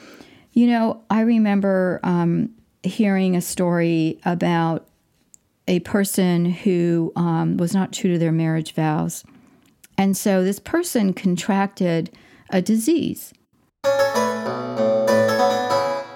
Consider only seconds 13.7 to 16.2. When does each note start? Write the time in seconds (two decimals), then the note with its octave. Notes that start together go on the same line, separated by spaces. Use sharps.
13.84 C#4 D4
13.99 A4 C#5
14.14 A3 B4 D5
14.46 B1
14.77 A2
15.08 A2 B4 D5
15.28 A4 C#5
15.39 B3
15.50 D4
15.70 C#3 E4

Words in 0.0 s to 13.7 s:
You know, I remember um, hearing a story about a person who um, was not true to their marriage vows. And so this person contracted a disease.